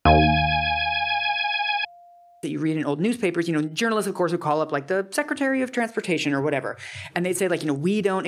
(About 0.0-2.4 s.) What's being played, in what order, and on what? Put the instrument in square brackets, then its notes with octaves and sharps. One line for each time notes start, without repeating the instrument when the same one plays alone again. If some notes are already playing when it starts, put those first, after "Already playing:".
[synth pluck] D#2 [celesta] F5 [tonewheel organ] G#5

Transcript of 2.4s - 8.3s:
that you read in old newspapers, you know, journalists, of course, would call up like the Secretary of Transportation or whatever. And they'd say like, you know, we don't